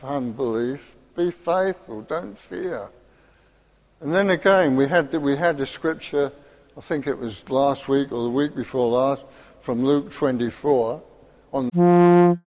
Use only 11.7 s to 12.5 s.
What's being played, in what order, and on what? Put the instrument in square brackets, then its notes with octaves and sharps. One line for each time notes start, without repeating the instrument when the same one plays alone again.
[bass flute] F3